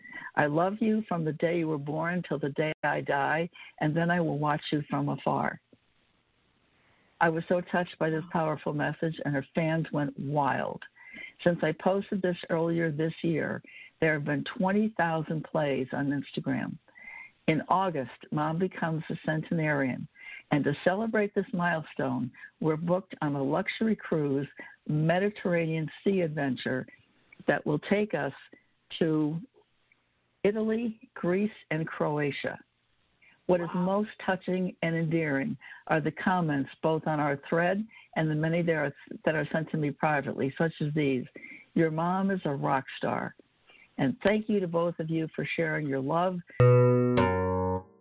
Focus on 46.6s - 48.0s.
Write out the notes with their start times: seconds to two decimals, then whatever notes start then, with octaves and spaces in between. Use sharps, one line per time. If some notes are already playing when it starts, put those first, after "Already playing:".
Already playing: B2
47.17 F#2